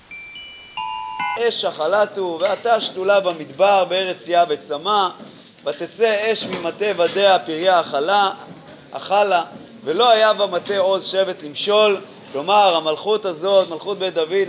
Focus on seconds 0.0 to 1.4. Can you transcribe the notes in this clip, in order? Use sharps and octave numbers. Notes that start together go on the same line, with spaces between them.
D7
F#7
A5 B5 F7
G#5 B5 C6 F#6 C7 E7